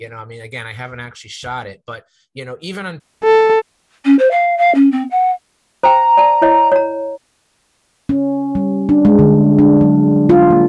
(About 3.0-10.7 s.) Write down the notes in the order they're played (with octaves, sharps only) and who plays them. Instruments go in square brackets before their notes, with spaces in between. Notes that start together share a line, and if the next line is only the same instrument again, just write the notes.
[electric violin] A4
[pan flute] C#4
C5
F5
F5
C#4
C4
F#5
[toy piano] C5 G5 [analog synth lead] A#5
[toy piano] D5 A5
E4 C#5 D#5
C#5 A#5
[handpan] C#4
G3
D4
G#3
D3
D4
F#3
F4
A#3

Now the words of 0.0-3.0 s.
You know, I mean, again, I haven't actually shot it, but you know, even on